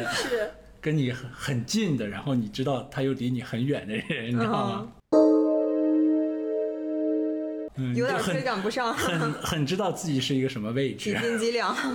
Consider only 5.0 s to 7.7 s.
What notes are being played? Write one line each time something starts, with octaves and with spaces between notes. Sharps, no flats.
D#4 A4 C5 C#5 D#5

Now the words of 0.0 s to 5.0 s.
是跟你很很近的，然后你知道他又离你很远的人，你知道吗？